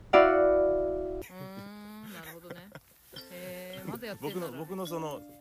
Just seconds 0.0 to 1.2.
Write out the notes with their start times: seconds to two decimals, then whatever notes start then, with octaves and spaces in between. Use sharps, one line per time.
0.13 E4 F#4 D5 F5 F#5